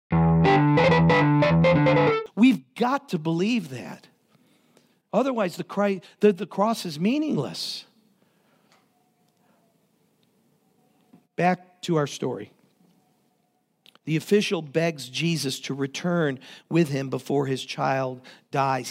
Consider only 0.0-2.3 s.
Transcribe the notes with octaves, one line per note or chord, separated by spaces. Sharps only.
E2
D3 G4
E2 B4
C5
B4
D3 B4
E2 D5
C5
D3
C5
B4
A4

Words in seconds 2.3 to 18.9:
We've got to believe that. Otherwise, the, Christ, the, the cross is meaningless. Back to our story. The official begs Jesus to return with him before his child dies.